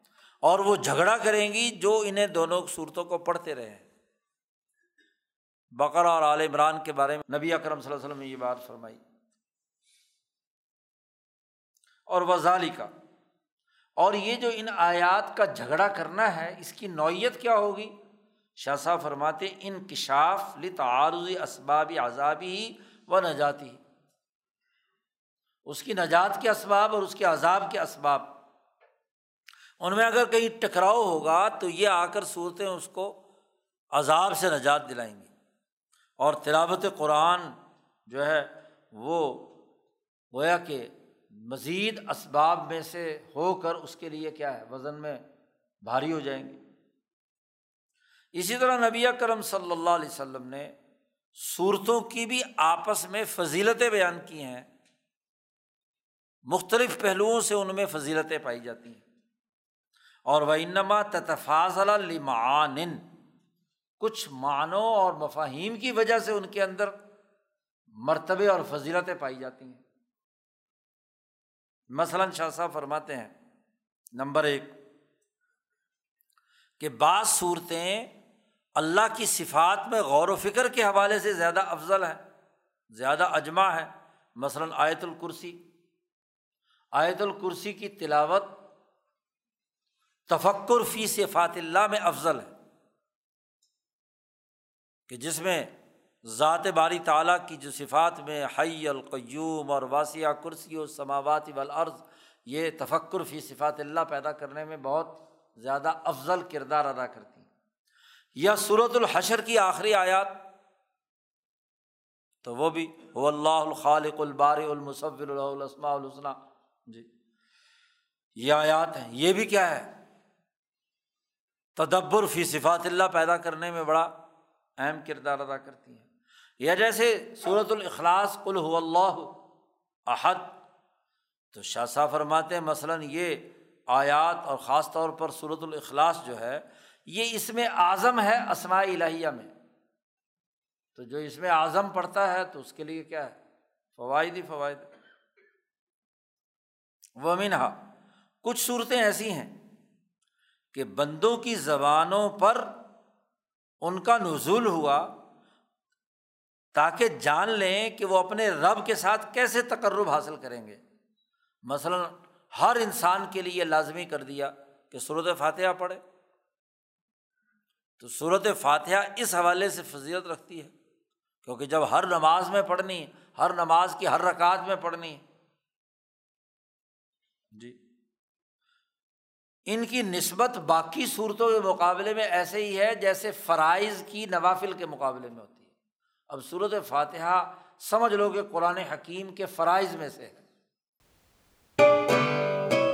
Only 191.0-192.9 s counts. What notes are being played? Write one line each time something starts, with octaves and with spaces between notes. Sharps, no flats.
D4 G#4 D5
D3 G3 A3 B3
E4 C#5 D#5